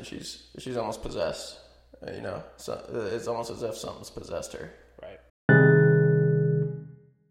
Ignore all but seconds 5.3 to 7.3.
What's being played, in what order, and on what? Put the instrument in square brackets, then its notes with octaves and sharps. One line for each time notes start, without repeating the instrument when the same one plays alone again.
[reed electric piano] C3 D#3 G3 G#4 F#6 A6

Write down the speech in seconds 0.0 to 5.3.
She's she's almost possessed. uh, You know, so uh, it's almost as if something's possessed her. Right.